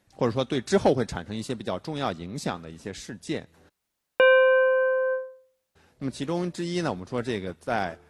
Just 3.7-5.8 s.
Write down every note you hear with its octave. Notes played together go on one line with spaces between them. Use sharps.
C5